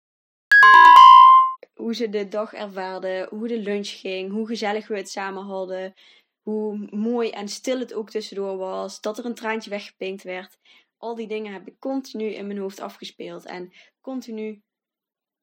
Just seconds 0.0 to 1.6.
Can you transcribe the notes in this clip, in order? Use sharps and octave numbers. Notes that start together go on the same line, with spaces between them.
G#6
C6
B5
B5
C6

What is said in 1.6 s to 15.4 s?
hoe ze de dag ervaarden, hoe de lunch ging, hoe gezellig we het samen hadden, hoe mooi en stil het ook tussendoor was, dat er een traantje weggepinkt werd al die dingen heb ik continu in mijn hoofd afgespeeld. En continu